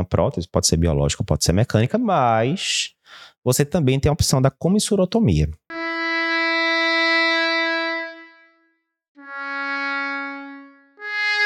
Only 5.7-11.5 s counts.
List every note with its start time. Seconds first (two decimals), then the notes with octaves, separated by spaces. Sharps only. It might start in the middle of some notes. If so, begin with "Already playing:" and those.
Already playing: E4
9.18 C#4
11.00 G#4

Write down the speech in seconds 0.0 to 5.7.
uma prótese, pode ser biológica, pode ser mecânica, mas você também tem a opção da comissurotomia